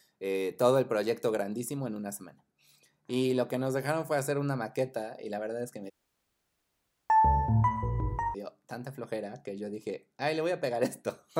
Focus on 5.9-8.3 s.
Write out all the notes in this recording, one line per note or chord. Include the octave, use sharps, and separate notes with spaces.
A5
C#2
A2
B5
A#1
G1
A#5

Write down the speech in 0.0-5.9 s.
eh, todo el proyecto grandísimo en una semana. Y lo que nos dejaron fue hacer una maqueta y la verdad es que me